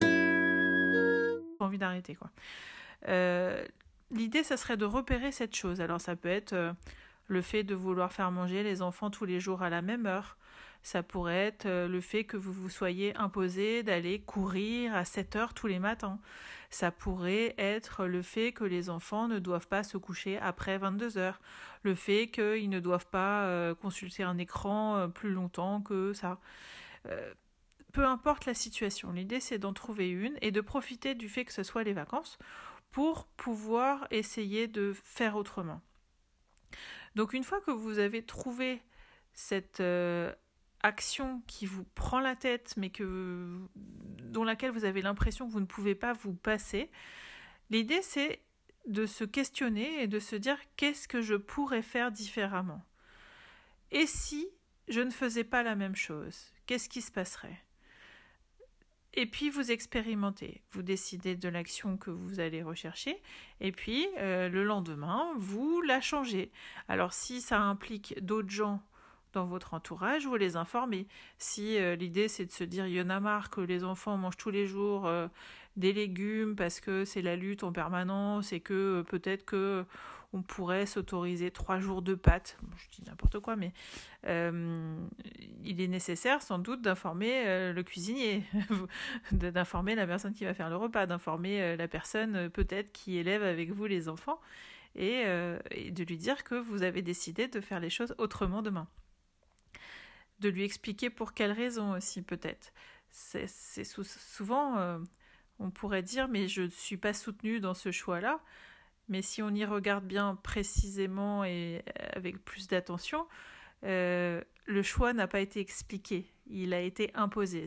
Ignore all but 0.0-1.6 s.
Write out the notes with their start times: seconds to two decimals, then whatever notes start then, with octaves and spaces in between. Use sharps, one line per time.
0.01 F#2 E4 G#6
0.92 A#4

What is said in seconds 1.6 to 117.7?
envie d'arrêter quoi. Euh, l'idée, ça serait de repérer cette chose. Alors ça peut être le fait de vouloir faire manger les enfants tous les jours à la même heure. Ça pourrait être euh, le fait que vous vous soyez imposé d'aller courir à 7 heures tous les matins. Ça pourrait être le fait que les enfants ne doivent pas se coucher après 22 heures. Le fait qu'ils ne doivent pas euh, consulter un écran euh, plus longtemps que ça. Peu importe la situation, l'idée c'est d'en trouver une et de profiter du fait que ce soit les vacances pour pouvoir essayer de faire autrement. Donc une fois que vous avez trouvé cette euh, action qui vous prend la tête, mais que dont laquelle vous avez l'impression que vous ne pouvez pas vous passer, l'idée c'est de se questionner et de se dire qu'est-ce que je pourrais faire différemment? Et si je ne faisais pas la même chose, qu'est-ce qui se passerait? Et puis vous expérimentez, vous décidez de l'action que vous allez rechercher, et puis euh, le lendemain, vous la changez. Alors si ça implique d'autres gens dans votre entourage, vous les informez. Si euh, l'idée c'est de se dire il y en a marre que les enfants mangent tous les jours euh, des légumes parce que c'est la lutte en permanence et que euh, peut-être que on pourrait s'autoriser trois jours de pâtes, je dis n'importe quoi, mais il est nécessaire sans doute d'informer le cuisinier, d'informer la personne qui va faire le repas, d'informer la personne peut-être qui élève avec vous les enfants et, et de lui dire que vous avez décidé de faire les choses autrement demain de lui expliquer pour quelles raisons aussi peut-être. C'est souvent, euh, On pourrait dire mais je ne suis pas soutenue dans ce choix-là. Mais si on y regarde bien précisément et avec plus d'attention, euh, le choix n'a pas été expliqué, il a été imposé.